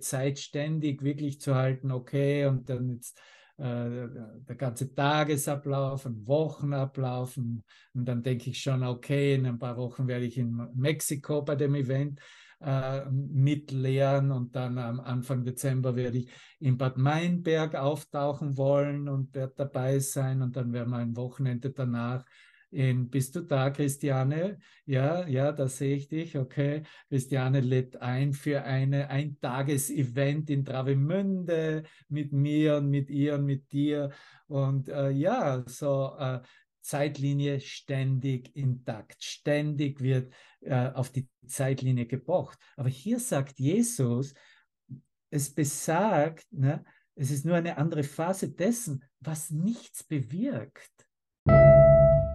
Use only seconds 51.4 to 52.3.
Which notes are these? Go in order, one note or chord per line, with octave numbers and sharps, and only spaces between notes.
G1 C#2 E5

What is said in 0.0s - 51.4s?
Zeit ständig wirklich zu halten, okay, und dann jetzt der ganze Tagesablauf, ein Wochenablauf. Und, und dann denke ich schon, okay, in ein paar Wochen werde ich in Mexiko bei dem Event äh, mitlehren und dann am Anfang Dezember werde ich in Bad Meinberg auftauchen wollen und werde dabei sein und dann werden wir ein Wochenende danach in, bist du da, Christiane? Ja, ja, da sehe ich dich. Okay. Christiane lädt ein für eine Eintages-Event in Travemünde mit mir und mit ihr und mit dir. Und äh, ja, so äh, Zeitlinie ständig intakt. Ständig wird äh, auf die Zeitlinie gepocht. Aber hier sagt Jesus, es besagt, ne, es ist nur eine andere Phase dessen, was nichts bewirkt.